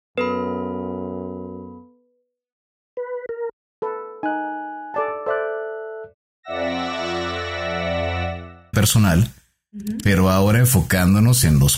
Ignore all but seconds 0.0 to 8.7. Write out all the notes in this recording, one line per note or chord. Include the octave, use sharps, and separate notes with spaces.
F#2 B3 A4 B4 B5
B4
A#4
A4 B4
D#4 G#5 F#6
A4 D5 A5
A4 C5 D5 E5 F#6
F2 D5 E5 F#5 E6 A#6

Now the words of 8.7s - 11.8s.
personal, pero ahora enfocándonos en los